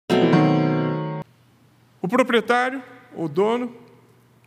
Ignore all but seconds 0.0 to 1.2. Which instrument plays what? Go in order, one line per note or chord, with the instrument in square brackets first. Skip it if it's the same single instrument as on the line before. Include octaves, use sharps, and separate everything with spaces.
[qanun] B2 A3 C4 [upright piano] F#3
[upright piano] E3
D#3 F#3